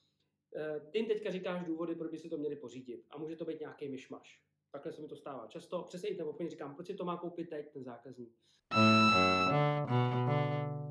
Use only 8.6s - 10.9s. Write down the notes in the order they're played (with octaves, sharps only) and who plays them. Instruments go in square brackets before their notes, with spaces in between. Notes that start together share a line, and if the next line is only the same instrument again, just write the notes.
[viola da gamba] A2 [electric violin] E6
[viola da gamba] F#2
D3
B2
D3